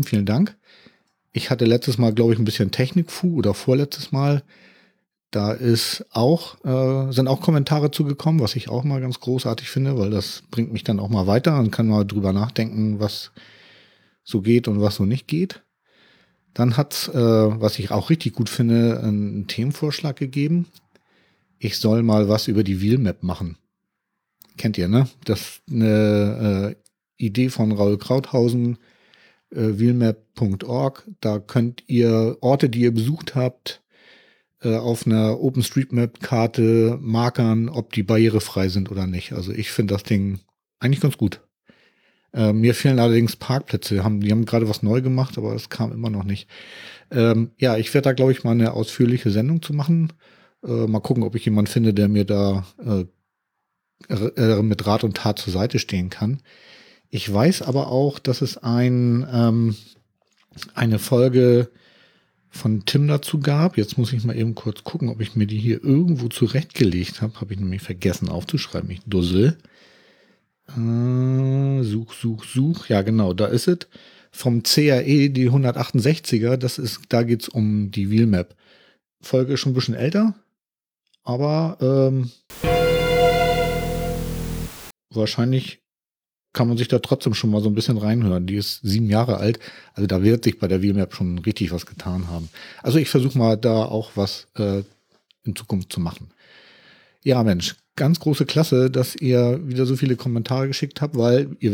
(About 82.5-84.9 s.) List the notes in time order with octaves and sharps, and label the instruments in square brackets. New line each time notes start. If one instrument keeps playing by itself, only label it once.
[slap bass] E1 D#3 [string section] B4 F5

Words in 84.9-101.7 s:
wahrscheinlich kann man sich da trotzdem schon mal so ein bisschen reinhören. Die ist sieben Jahre alt. Also da wird sich bei der Wheelmap schon richtig was getan haben. Also ich versuche mal da auch was äh, in Zukunft zu machen. Ja, Mensch, ganz große Klasse, dass ihr wieder so viele Kommentare geschickt habt, weil ihr